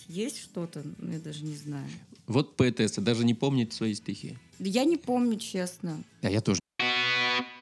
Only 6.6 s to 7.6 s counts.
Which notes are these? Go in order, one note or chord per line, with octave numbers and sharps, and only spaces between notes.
B3 F#4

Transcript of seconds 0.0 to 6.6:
есть что-то, но я даже не знаю. Вот поэтесса, даже не помнит свои стихи. Да Я не помню, честно. А я тоже